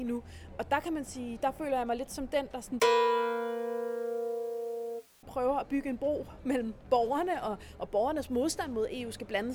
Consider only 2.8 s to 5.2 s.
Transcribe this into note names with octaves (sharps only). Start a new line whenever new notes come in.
A#3 B4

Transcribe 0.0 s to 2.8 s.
nu? Og der kan man sige, der føler jeg mig lidt som den, der sådan